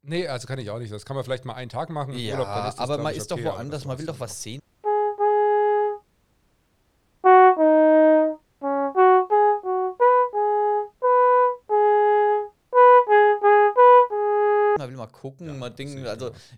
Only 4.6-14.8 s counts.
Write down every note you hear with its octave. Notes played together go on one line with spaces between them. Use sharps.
G#4
G#4
F#4
D#4
C#4
F#4
G#4
F#4
B4
G#4
B4
G#4
B4
G#4
G#4
B4
G#4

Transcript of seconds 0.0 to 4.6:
Nee, also kann ich auch nicht. Das kann man vielleicht mal einen Tag machen. Ja, Urlaub, dann das, aber man ist okay, doch woanders, man will doch was sehen,